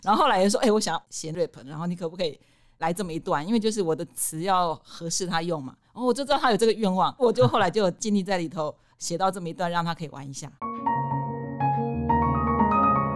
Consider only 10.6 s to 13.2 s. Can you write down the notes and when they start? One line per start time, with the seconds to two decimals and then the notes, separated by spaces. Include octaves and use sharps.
10.62 A#3 C#6
10.78 C#4
10.86 A#5
10.95 C#3
11.11 C#3 A#5
11.27 A#3
11.44 C#4
11.60 C#3 G#5
11.77 A#3
11.93 D#2
12.09 D#2 A#5
12.22 C#3 C#6
12.34 D#6
12.43 A#3 C#6
12.59 G#3 A#5
12.71 D#6
12.76 C#4
12.83 D#6
12.92 C#3 C#6